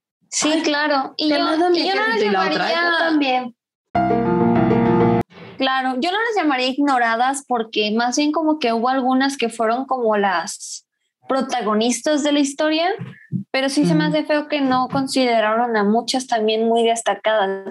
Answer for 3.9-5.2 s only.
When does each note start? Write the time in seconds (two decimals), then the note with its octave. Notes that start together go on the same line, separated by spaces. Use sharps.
3.95 C2 F5
4.10 A#3
4.25 F3
4.40 A#2
4.55 C2
4.70 A#3
4.85 F3
5.00 A#2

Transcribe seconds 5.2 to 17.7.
claro, yo no las llamaría ignoradas porque más bien como que hubo algunas que fueron como las protagonistas de la historia, pero sí se me Ujú. hace feo que no consideraron a muchas también muy destacadas.